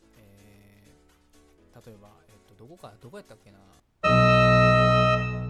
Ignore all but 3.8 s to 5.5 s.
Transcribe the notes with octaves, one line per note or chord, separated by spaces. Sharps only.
B1 D#5 E6